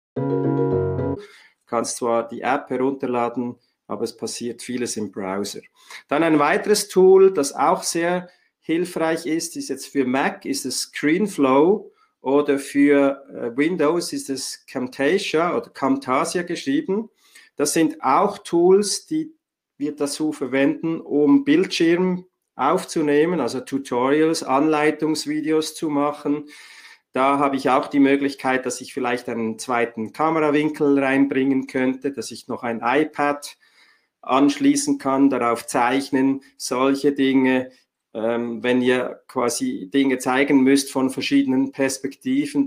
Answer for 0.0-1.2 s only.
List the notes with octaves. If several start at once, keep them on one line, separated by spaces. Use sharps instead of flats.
C#3 G#4 B4
F#4 A#4
C#3 E4 G#4
F#4 A#4
F#2 F#4 A#4
C#3 G#4 B4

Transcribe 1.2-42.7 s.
Du kannst zwar die App herunterladen, aber es passiert vieles im Browser. Dann ein weiteres Tool, das auch sehr hilfreich ist, ist jetzt für Mac, ist das ScreenFlow. Oder für äh, Windows ist es Camtasia oder Camtasia geschrieben. Das sind auch Tools, die wir dazu verwenden, um Bildschirm aufzunehmen, also Tutorials, Anleitungsvideos zu machen. Da habe ich auch die Möglichkeit, dass ich vielleicht einen zweiten Kamerawinkel reinbringen könnte, dass ich noch ein iPad anschließen kann, darauf zeichnen, solche Dinge. Ähm, wenn ihr quasi Dinge zeigen müsst von verschiedenen Perspektiven,